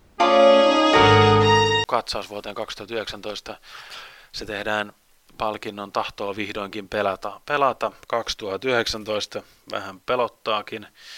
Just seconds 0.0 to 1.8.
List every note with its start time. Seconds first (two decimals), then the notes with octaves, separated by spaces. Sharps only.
0.20 A3 C#4 F4 G#4 D5 A5
0.63 D#4
0.93 G#1 D4 F#4 A4 A#4 F#5
1.40 A#5 A#6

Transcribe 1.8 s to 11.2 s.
katsaus vuoteen 2019. Se tehdään palkinnon tahtoa vihdoinkin pelata. Pelata 2019 vähän pelottaakin,